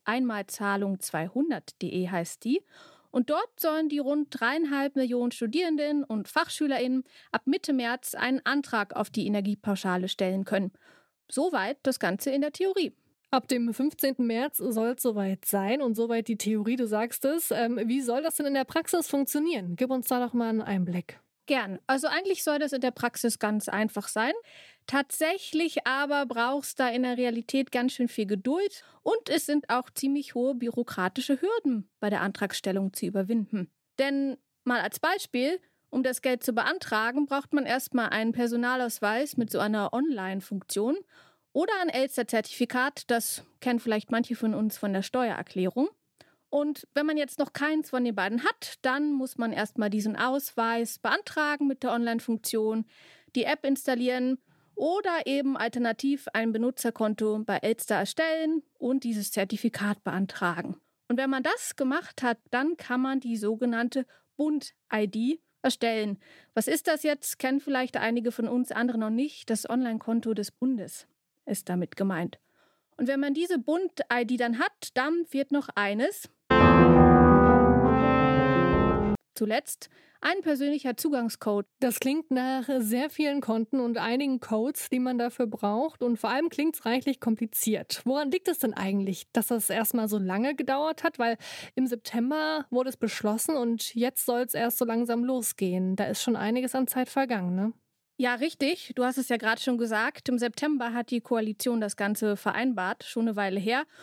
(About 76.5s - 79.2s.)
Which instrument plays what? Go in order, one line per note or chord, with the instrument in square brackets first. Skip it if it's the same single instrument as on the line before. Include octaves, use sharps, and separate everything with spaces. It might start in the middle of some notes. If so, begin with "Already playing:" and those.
Already playing: [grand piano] D2 F3 A3 [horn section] C4
[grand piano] E2
[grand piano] F3 [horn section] B3
[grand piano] D#2
D#2
G3
A#3
C3
[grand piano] A3 [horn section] C4
[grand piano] D4
D3
C#3
F3
E1
G#3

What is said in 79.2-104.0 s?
Zuletzt ein persönlicher Zugangscode. Das klingt nach sehr vielen Konten und einigen Codes, die man dafür braucht. Und vor allem klingt es reichlich kompliziert. Woran liegt es denn eigentlich, dass das erstmal so lange gedauert hat? Weil im September wurde es beschlossen und jetzt soll es erst so langsam losgehen. Da ist schon einiges an Zeit vergangen, ne? Ja, richtig. Du hast es ja gerade schon gesagt. Im September hat die Koalition das Ganze vereinbart, schon eine Weile her.